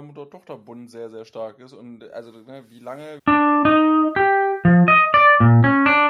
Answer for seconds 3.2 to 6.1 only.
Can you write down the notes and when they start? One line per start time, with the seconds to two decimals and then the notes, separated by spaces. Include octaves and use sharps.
3.27 D4
3.65 D#4
4.16 G4
4.65 F3
4.88 D#5
5.14 D5
5.40 A#2
5.64 C#4
5.86 D4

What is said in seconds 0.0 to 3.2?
Mutter-Tochter-Bund sehr, sehr stark ist und also ne, wie lange,